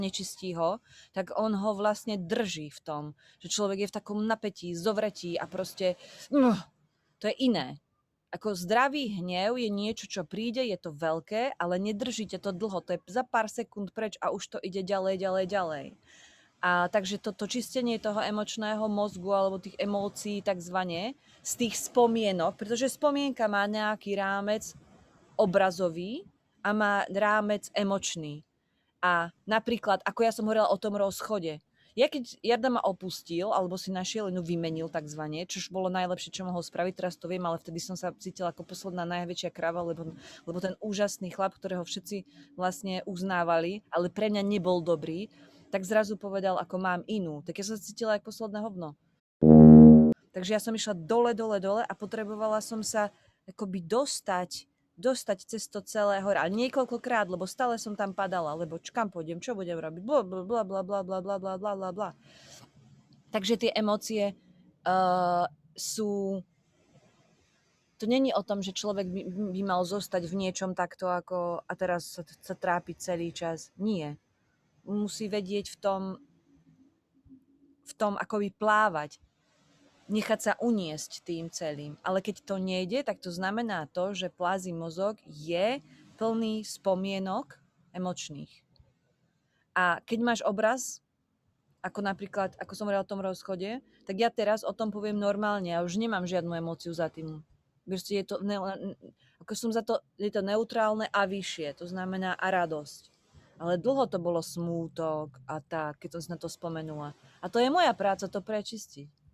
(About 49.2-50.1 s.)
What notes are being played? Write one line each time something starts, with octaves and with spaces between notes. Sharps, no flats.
D#2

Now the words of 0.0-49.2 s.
nečistí ho, tak on ho vlastne drží v tom, že človek je v takom napätí, zovretí a proste uh, to je iné. Ako zdravý hnev je niečo, čo príde, je to veľké, ale nedržíte to dlho. To je za pár sekúnd preč a už to ide ďalej, ďalej, ďalej. A takže toto čistenie toho emočného mozgu alebo tých emócií takzvané z tých spomienok, pretože spomienka má nejaký rámec obrazový a má rámec emočný. A napríklad, ako ja som hovorila o tom rozchode, ja keď Jarda ma opustil, alebo si našiel inú vymenil takzvané, čo bolo najlepšie, čo mohol spraviť, teraz to viem, ale vtedy som sa cítila ako posledná najväčšia krava, lebo, lebo ten úžasný chlap, ktorého všetci vlastne uznávali, ale pre mňa nebol dobrý, tak zrazu povedal, ako mám inú. Tak ja som sa cítila ako posledné hovno.